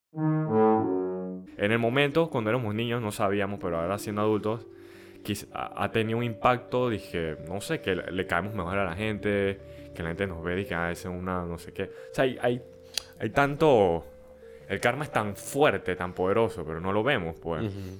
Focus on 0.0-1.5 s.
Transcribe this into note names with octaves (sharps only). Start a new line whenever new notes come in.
D#3
A2
F#2